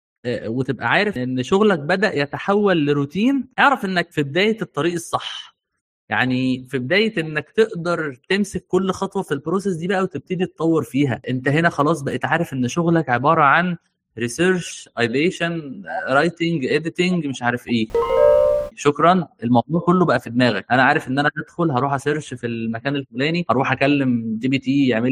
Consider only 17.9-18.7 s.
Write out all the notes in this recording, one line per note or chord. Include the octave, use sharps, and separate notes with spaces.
A#4
C6
C5
D5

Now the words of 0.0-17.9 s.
آه، وتبقى عارف إن شغلك بدأ يتحول لروتين اعرف إنك في بداية الطريق الصح. يعني في بداية إنك تقدر تمسك كل خطوة في ال process دي بقى وتبتدي تطور فيها. أنت هنا خلاص بقيت عارف إن شغلك عبارة عن research ideation writing editing مش عارف إيه.